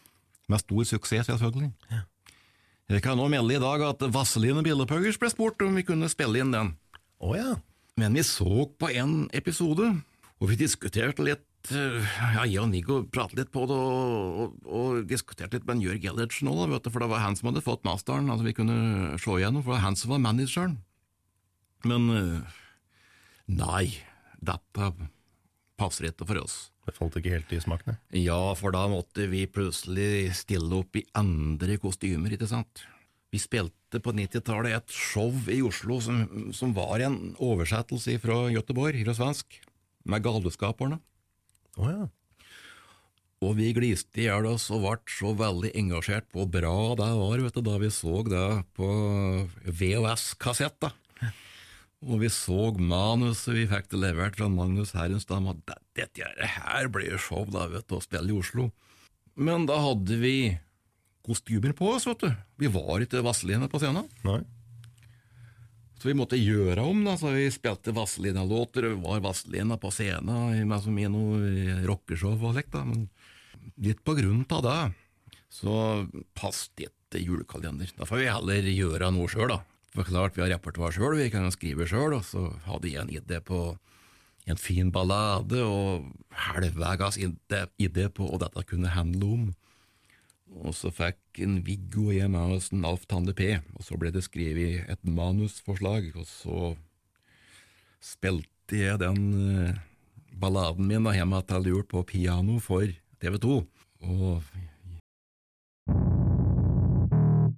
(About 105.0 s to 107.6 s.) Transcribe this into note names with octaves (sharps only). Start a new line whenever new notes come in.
F#1 B1 F2
A#2 D#3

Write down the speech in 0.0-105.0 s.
Med stor suksess, selvfølgelig. Jeg kan nå melde i dag at Vazelina Billepuggers ble spurt om vi kunne spille inn den. Å ja. Men vi så på en episode, og vi diskuterte litt eh, ja, jeg og Nico pratet litt på det, og, og, og diskuterte litt med Jørg Ellertsen òg, for det var han som hadde fått masteren, altså vi kunne se igjennom, for det var han som var manageren. Men eh, nei, dette passer ikke for oss. Det falt ikke helt i smakene. Ja, for da måtte vi plutselig stille opp i andre kostymer, ikke sant? Vi spilte på 90-tallet et show i Oslo som, som var en oversettelse fra Göteborg, fra svensk, med galdeskaperne. Å ja. Og vi gliste i hjel oss og ble så veldig engasjert på hvor bra det var, vet du, da vi så det på VHS-kassett. Og vi så manuset vi fikk det levert fra Magnus Herrenstad, og det- dette her blir jo show, da, vet du, å spille i Oslo. Men da hadde vi kostymer på oss, vet du. Vi var ikke Vazelina på scenen. Nei. Så vi måtte gjøre om, da, så vi spilte Vazelina-låter, og var Vazelina på scenen med som i noe rockeshow og slikt, da. Men litt på grunn av det, så passet ikke julekalender. Da får vi heller gjøre noe sjøl, da. For klart, vi har repertoar sjøl, vi kan jo skrive sjøl, og så hadde jeg en idé på en fin ballade, og halvveis idé på hva dette kunne handle om. Og så fikk en Viggo og jeg med oss en Alf Tande P, og så ble det skrevet et manusforslag, og så spilte jeg den eh, balladen min da hjemme til jul på piano for TV 2. Og